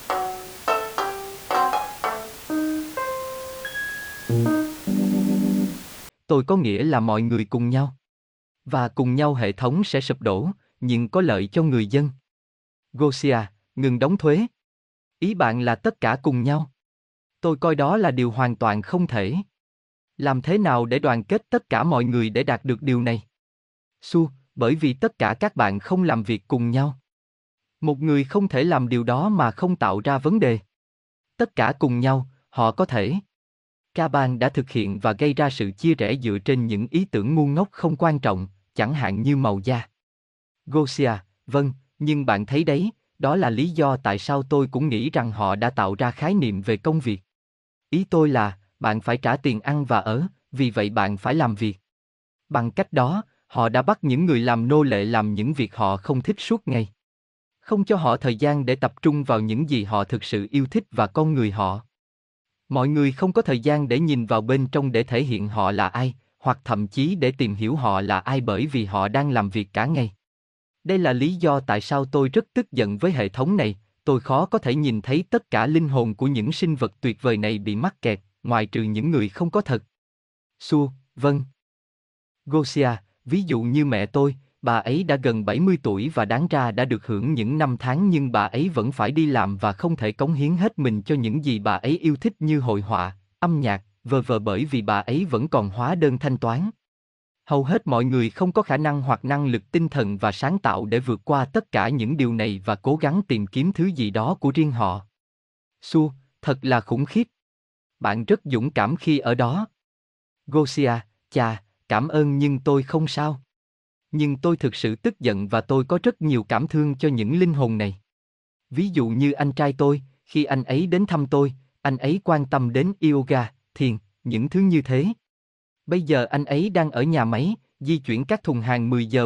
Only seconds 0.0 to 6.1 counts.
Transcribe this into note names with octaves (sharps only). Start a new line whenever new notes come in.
F#3
A4 E5
G4
F#3 C4
G#5
A3
D#4
C5
G#6
A#2
D#4
F3 G3 B3 D4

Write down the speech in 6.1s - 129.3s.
tôi có nghĩa là mọi người cùng nhau. Và cùng nhau hệ thống sẽ sụp đổ, nhưng có lợi cho người dân. Gosia, ngừng đóng thuế. Ý bạn là tất cả cùng nhau. Tôi coi đó là điều hoàn toàn không thể. Làm thế nào để đoàn kết tất cả mọi người để đạt được điều này? Su, bởi vì tất cả các bạn không làm việc cùng nhau. Một người không thể làm điều đó mà không tạo ra vấn đề. Tất cả cùng nhau, họ có thể. Ca Bang đã thực hiện và gây ra sự chia rẽ dựa trên những ý tưởng ngu ngốc không quan trọng, chẳng hạn như màu da. Gosia, vâng, nhưng bạn thấy đấy, đó là lý do tại sao tôi cũng nghĩ rằng họ đã tạo ra khái niệm về công việc. Ý tôi là, bạn phải trả tiền ăn và ở, vì vậy bạn phải làm việc. Bằng cách đó, họ đã bắt những người làm nô lệ làm những việc họ không thích suốt ngày. Không cho họ thời gian để tập trung vào những gì họ thực sự yêu thích và con người họ. Mọi người không có thời gian để nhìn vào bên trong để thể hiện họ là ai, hoặc thậm chí để tìm hiểu họ là ai bởi vì họ đang làm việc cả ngày. Đây là lý do tại sao tôi rất tức giận với hệ thống này, tôi khó có thể nhìn thấy tất cả linh hồn của những sinh vật tuyệt vời này bị mắc kẹt, ngoài trừ những người không có thật. Su, vâng. Gosia, ví dụ như mẹ tôi, bà ấy đã gần 70 tuổi và đáng ra đã được hưởng những năm tháng nhưng bà ấy vẫn phải đi làm và không thể cống hiến hết mình cho những gì bà ấy yêu thích như hội họa, âm nhạc, vờ vờ bởi vì bà ấy vẫn còn hóa đơn thanh toán. Hầu hết mọi người không có khả năng hoặc năng lực tinh thần và sáng tạo để vượt qua tất cả những điều này và cố gắng tìm kiếm thứ gì đó của riêng họ. Su, thật là khủng khiếp. Bạn rất dũng cảm khi ở đó. Gosia, chà, cảm ơn nhưng tôi không sao. Nhưng tôi thực sự tức giận và tôi có rất nhiều cảm thương cho những linh hồn này. Ví dụ như anh trai tôi, khi anh ấy đến thăm tôi, anh ấy quan tâm đến yoga, thiền, những thứ như thế. Bây giờ anh ấy đang ở nhà máy, di chuyển các thùng hàng 10 giờ